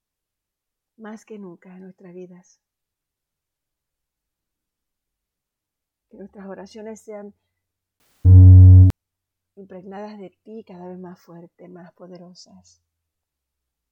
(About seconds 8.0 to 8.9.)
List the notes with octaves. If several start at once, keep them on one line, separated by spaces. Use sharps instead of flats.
F#2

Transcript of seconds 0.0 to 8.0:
más que nunca en nuestras vidas. Que nuestras oraciones sean